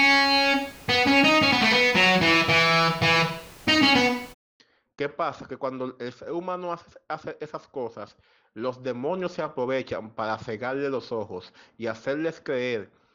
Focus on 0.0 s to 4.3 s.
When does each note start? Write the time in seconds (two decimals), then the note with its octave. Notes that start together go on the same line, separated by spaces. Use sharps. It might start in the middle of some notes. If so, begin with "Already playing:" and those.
Already playing: C#4
0.89 B3
1.07 C#4
1.24 D#4
1.42 C#4
1.52 B3
1.62 A3
1.72 B3
1.96 F#3
2.22 E3
2.49 E3
3.02 E3
3.68 D#4
3.83 C#4
3.96 B3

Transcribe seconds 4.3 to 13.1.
¿Qué pasa? Que cuando el ser humano hace, esas cosas, los demonios se aprovechan para cegarle los ojos y hacerles creer